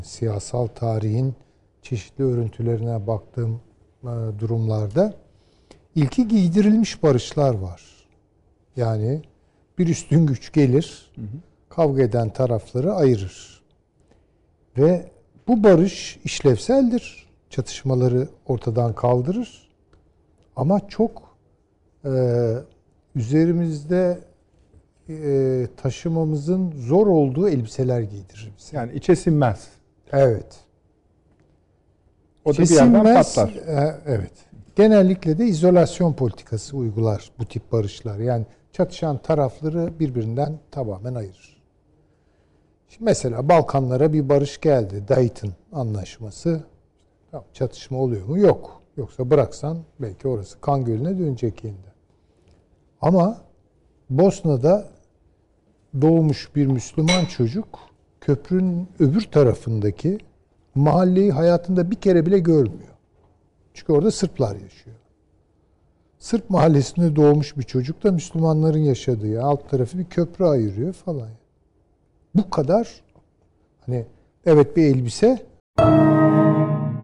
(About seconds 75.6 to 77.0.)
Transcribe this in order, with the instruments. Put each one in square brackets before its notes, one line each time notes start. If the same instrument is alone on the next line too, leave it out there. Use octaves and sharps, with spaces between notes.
[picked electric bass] A#2 D3 [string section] D#3 G#3 [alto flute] D#4 [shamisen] E5